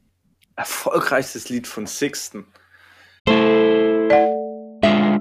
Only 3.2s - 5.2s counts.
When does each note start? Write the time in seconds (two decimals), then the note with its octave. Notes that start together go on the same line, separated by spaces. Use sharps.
3.27 A3 E4 C5
4.10 D5 F#5
4.83 G#3 D4 F4 E5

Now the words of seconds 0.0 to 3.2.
Erfolgreichstes Lied von Sixten.